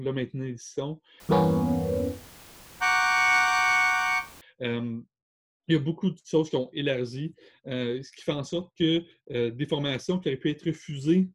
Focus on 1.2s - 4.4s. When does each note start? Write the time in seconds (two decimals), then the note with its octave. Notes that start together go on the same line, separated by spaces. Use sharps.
1.29 E2 G2 E3 A#3 B3 C#4
2.81 F#5 A#5 C#6 D6 F#6 G6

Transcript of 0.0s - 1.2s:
Là, maintenant, ils sont.